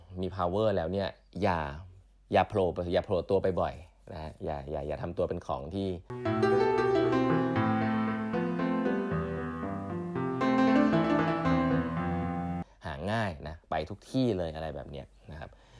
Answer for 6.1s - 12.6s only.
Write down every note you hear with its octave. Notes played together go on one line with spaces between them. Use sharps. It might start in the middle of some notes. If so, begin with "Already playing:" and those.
Already playing: B2
A2 E4
G4
B3
A4
B2 G4
E4
B2
C4
E3
A2
A3
A3
F3 B3
A3 C4
G3 B3
E2
B3
G2
F3
C3
A3 C4
C4
A3
D4
E3 E4
E4
D4
E3
E4
E2 C4
E2 B3
F2
F2